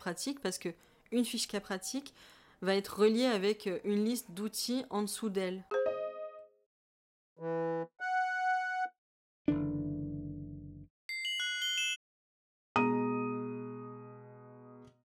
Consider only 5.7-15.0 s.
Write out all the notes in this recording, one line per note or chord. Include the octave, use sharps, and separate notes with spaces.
G#4 C5
D#5
E3
F#5
F#1 D3 E3 D4
C7
F#7
F#6
G7
E7
B2 G#3 A#5 D#6 D#7